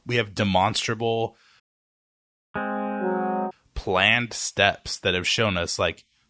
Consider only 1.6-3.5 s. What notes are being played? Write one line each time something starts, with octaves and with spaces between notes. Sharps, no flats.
G#3 C4
F#3